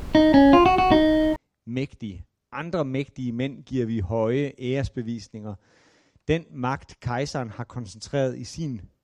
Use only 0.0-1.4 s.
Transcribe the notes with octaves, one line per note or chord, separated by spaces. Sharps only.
D#4
C#4
F4
F#4
F#4
D#4